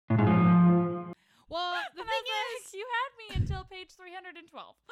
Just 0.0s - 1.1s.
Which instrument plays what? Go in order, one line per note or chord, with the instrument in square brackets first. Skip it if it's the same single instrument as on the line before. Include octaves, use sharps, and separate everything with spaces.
[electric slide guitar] A2
G#2
F3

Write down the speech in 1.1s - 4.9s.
Well, the And thing is, like, you had me until page three hundred and twelve.